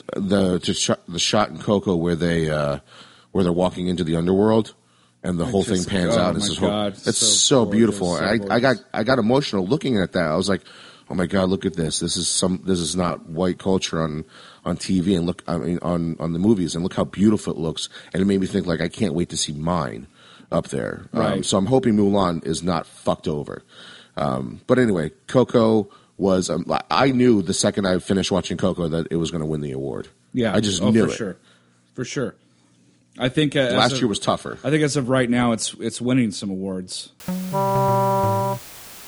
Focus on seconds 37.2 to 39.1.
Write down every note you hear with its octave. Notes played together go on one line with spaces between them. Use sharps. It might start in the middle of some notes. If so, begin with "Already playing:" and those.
F#3
D3 G3
C3
B2
C3
B2
A2
B2